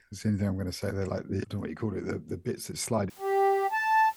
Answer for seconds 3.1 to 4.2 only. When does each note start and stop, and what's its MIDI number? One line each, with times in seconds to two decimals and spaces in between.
3.19 3.67 67
3.72 4.09 81